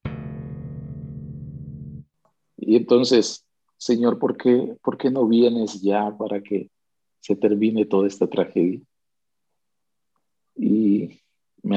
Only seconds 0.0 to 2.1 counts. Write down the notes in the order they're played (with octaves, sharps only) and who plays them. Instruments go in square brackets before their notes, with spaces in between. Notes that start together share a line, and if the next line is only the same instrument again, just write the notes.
[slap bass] F1 D2 B2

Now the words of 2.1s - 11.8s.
Y entonces, Señor, ¿por qué, ¿por qué no vienes ya para que se termine toda esta tragedia? Y me